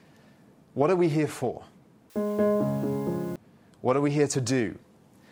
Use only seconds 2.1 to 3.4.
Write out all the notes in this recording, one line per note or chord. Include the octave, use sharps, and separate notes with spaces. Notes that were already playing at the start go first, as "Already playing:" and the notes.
G#3
G#3
C#3
C#3
F3